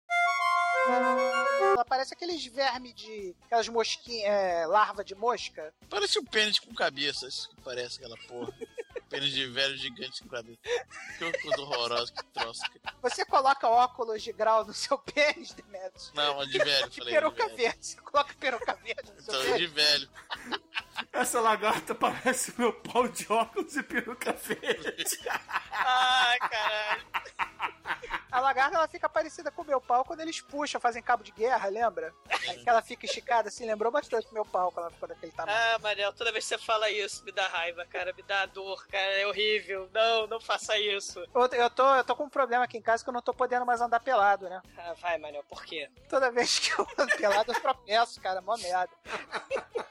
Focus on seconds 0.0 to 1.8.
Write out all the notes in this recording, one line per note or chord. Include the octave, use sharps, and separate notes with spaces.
F5
C#6
C6
F5
C5
B3
C5
C#6
F6
C#5
G4